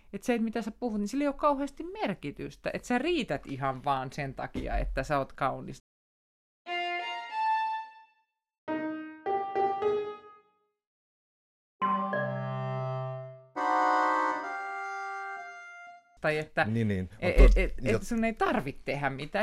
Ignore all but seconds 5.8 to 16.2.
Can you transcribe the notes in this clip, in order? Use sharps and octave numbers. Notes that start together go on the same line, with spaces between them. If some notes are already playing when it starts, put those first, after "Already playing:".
F4 F5
F5 A#5
A5
D#4
G4
G4
G#4
G3 G4 C6
C3 D5
D4 D#4 F#4 C5 F#5 B5
G4 F5
F5